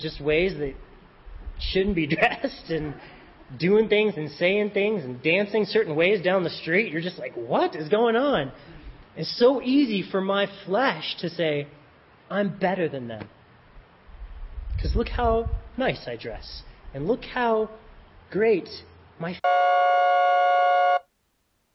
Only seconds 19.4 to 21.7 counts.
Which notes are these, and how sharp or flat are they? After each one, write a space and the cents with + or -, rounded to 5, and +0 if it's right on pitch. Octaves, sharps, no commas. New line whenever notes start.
C#5 +5 F5 +45